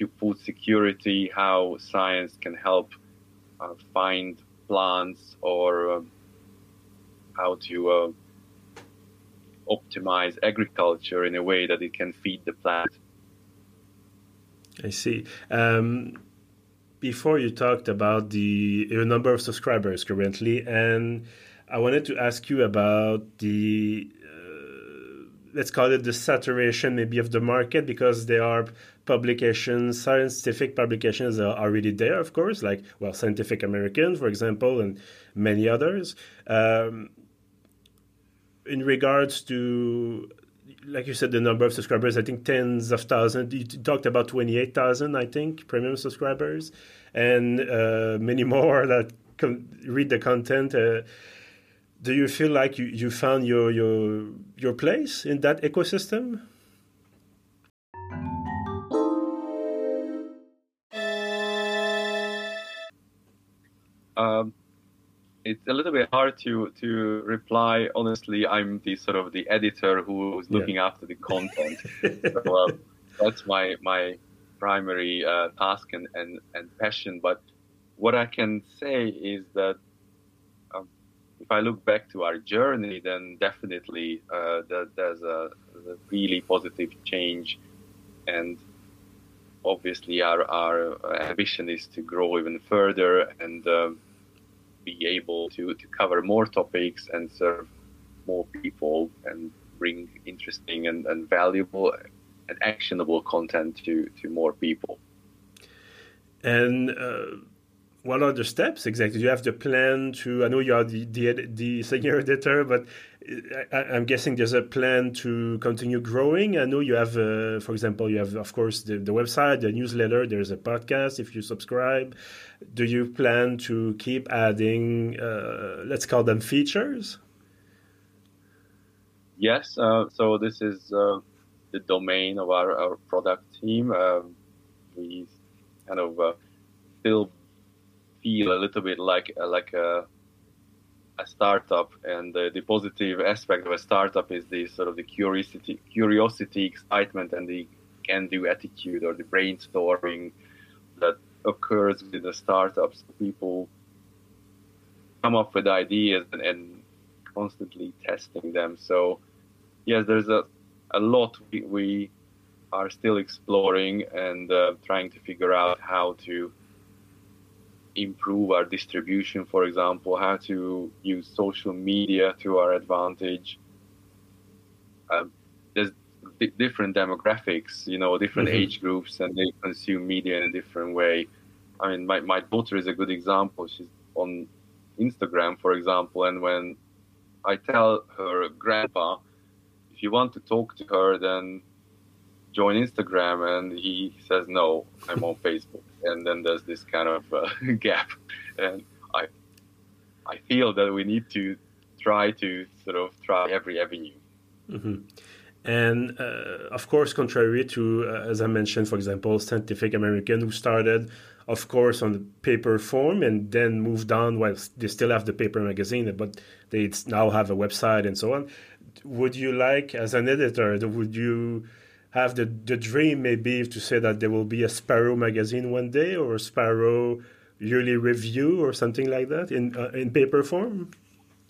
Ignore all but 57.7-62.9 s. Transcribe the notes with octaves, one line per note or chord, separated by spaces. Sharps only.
F#2
E2 D3 E3 G#3 B3
C4 A5
G2 G#3 F#5 G#5 A5 A#6
G4 D6
C4 D#4 E4 A4 C5 D#5
G#3 E5 A6